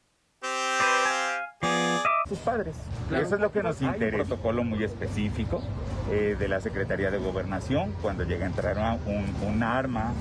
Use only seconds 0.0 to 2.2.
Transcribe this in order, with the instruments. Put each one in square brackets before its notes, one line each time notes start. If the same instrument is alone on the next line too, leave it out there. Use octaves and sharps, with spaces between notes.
[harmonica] C4 G4
[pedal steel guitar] B4 C5 D5
F5 G#5
[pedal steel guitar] F3 B3 [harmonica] G#4 D5
[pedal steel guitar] D#5 E5 D6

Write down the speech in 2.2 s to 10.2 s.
sus padres. Eso es lo que nos interesa. Un protocolo muy específico eh, de la Secretaría de Gobernación. Cuando llega a entrar un, arma